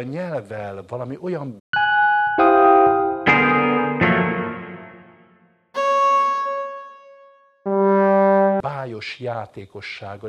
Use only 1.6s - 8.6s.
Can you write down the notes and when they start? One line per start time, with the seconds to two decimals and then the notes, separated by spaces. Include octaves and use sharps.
1.73 G#5 F#6
2.38 E4 G4 C5 F5 G5 D#6
3.27 D3 B3 G#4 A#4 C5
4.01 F3 F#3 A3 A#3
5.75 C#5
7.66 G3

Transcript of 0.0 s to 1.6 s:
nyelvvel valami olyan